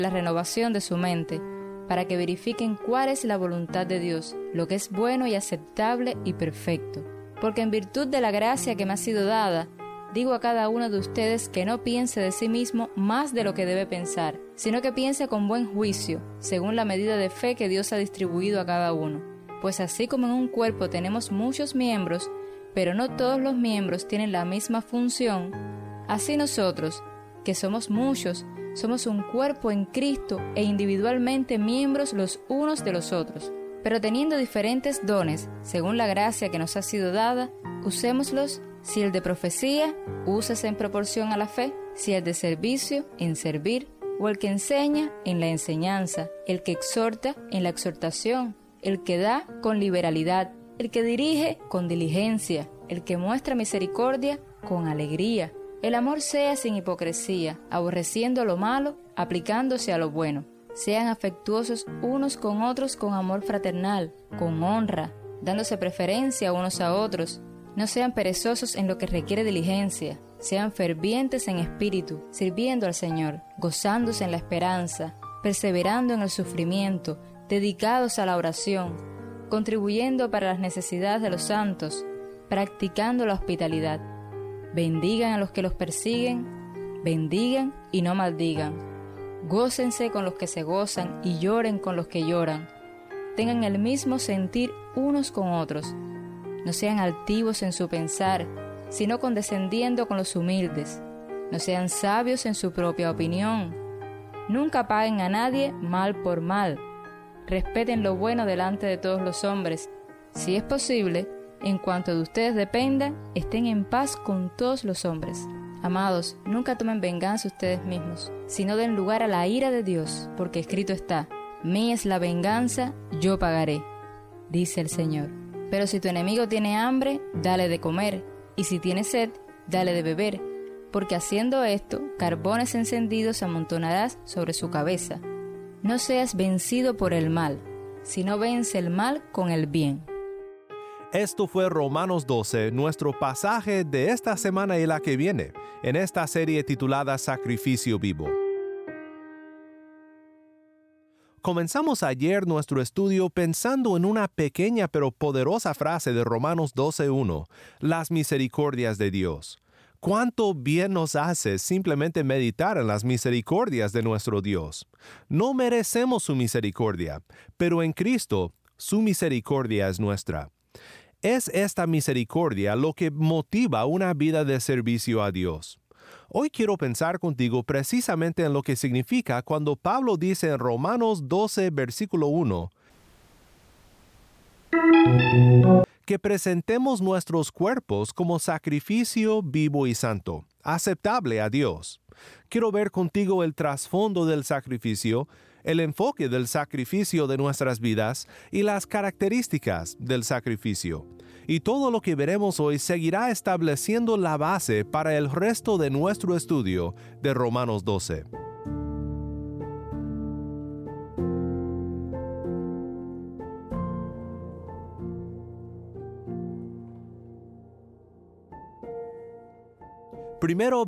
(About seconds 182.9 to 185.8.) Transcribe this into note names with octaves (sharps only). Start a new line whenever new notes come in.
E4
G#5
B2
A5
B2
F#3